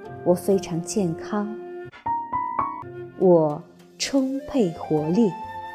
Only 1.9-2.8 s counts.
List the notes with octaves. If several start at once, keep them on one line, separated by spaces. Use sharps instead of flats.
A#5
B5
C#6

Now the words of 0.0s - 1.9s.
我非常健康，